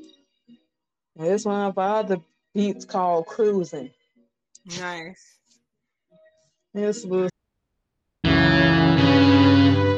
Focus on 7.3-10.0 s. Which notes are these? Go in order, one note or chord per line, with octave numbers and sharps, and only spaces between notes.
C#2 F#2 C#3 E3
G2 C#3 C#4 B4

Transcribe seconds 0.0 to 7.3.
This one of our other beats called Cruising. Nice. It's